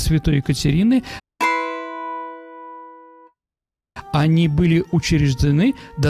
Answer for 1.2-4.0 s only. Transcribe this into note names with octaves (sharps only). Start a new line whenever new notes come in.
E4 B4 C6